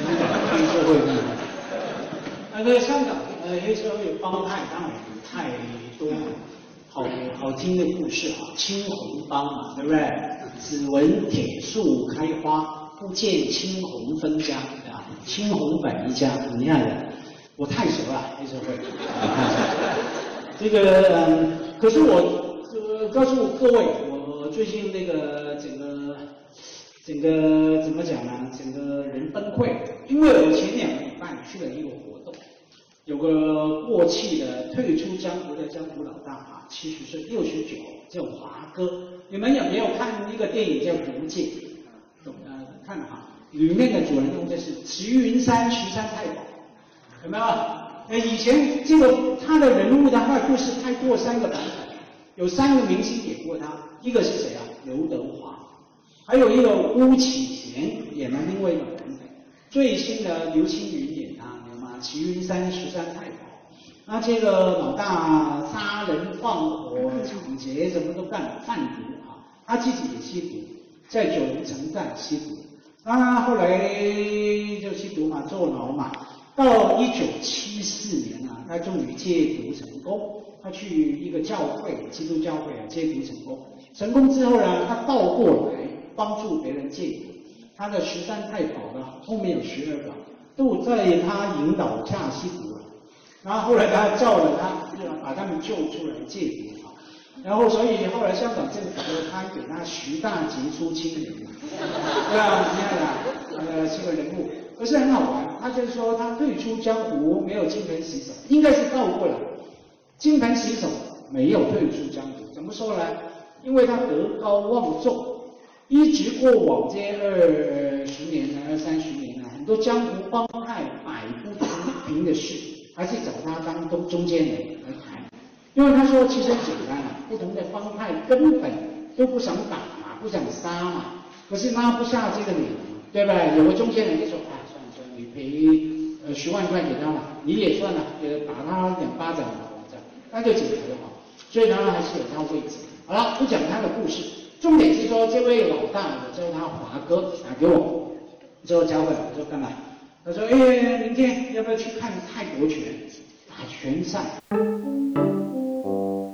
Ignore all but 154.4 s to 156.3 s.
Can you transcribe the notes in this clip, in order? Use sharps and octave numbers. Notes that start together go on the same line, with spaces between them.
G#3 A4
C#4
D3 G3 D4 E4
C4
G2